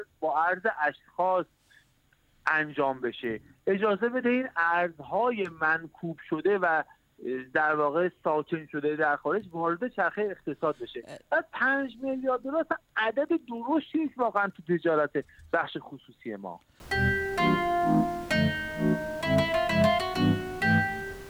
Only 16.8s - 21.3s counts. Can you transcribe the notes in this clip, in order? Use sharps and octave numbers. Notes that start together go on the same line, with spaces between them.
E2 B2 G3 G4
E3 G3 A#3 D4 F4 F#4
E3 A3 C4 D#4
F#2 D3 F3 A3 D#4
E3 A3 D4 F#4
F#2 D3 G3 C4 E4
E4
F4
F#2 C#3 F3 G#3 E4
F4
F#4
G#2 E3 G3 B3 D4 F#4
G#2 E3 A3 G4